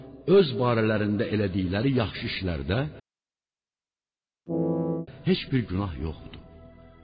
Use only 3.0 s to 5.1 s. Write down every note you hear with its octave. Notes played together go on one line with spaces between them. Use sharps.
F2 A2 E3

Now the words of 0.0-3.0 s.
öz barələrində elədikləri yaxşı işlərdə